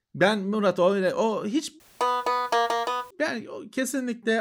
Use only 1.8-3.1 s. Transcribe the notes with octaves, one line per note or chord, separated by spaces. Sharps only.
B3
B3
A#3
A#3
B3